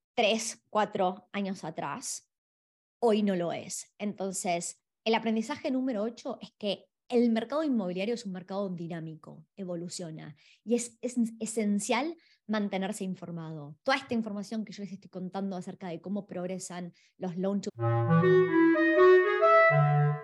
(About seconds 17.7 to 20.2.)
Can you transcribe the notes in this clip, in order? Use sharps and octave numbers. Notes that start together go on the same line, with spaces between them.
A#2
E3
F#4
E4
D#5
F#4
G#4
E5
D3